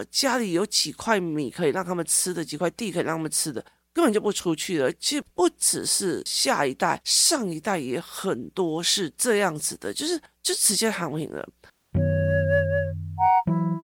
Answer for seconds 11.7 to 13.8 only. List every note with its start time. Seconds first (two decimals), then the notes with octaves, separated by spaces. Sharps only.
11.94 F#2 D#3 B3 C#5
13.18 F#5 G5 A#5
13.47 E3 F#3 E4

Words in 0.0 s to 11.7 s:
家里有几块米可以让他们吃的，几块地可以让他们吃的，根本就不出去了。其实不只是下一代，上一代也很多是这样子的，就是就直接躺平了。